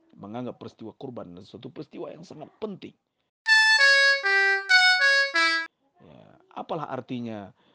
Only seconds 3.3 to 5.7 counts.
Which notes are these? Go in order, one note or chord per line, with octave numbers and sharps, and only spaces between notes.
A5
C#5
G4
F#5
C#5
E4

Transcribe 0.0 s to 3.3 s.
menganggap peristiwa kurban adalah suatu peristiwa yang sangat penting.